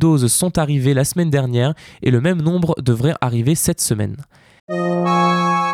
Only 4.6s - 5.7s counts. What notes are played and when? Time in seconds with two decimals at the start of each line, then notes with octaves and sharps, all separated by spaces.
4.70 F3 D#5
5.05 G#5 C#6 E6